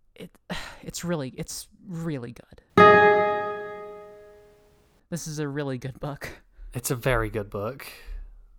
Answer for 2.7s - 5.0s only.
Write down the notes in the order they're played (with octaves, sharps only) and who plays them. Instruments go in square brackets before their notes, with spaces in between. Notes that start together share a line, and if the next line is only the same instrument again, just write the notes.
[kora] G#4 D#5